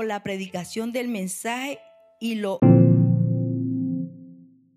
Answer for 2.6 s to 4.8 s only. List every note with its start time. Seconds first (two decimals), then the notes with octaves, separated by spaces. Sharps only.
2.62 A#2 D3 E3 F3 C4